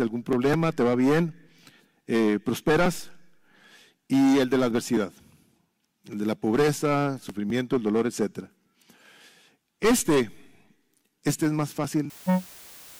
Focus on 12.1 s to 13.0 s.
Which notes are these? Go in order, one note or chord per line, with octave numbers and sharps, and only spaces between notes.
F#3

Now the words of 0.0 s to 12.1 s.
algún problema, te va bien, eh, prosperas, y el de la adversidad, el de la pobreza, sufrimiento, el dolor, etc. Este, este es más fácil